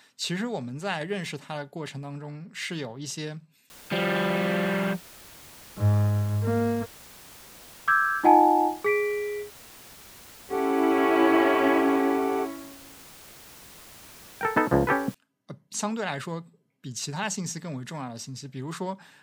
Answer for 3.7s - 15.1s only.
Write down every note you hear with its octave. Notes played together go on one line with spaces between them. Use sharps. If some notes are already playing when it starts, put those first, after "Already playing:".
F3 G3
G#2
A#3
D6 E6 G6 G#6
D#4 F4 D#5 F#5 G#5 A5
G#4 B6 D7
C#4 E4 G4 A4 F#5
A4 A#4 G5
B3 D#4 A4
C#2 F3
C#4 G4 A4 B4